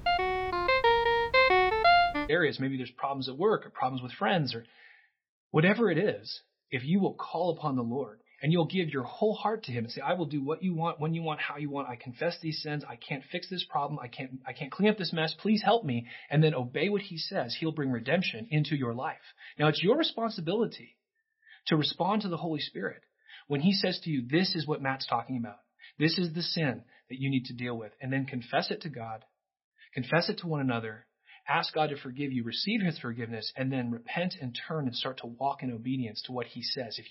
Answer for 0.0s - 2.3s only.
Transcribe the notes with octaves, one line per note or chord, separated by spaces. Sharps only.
F5
F#4
F4
C5
A#4
A#4
C5
F#4
A4
F5
D4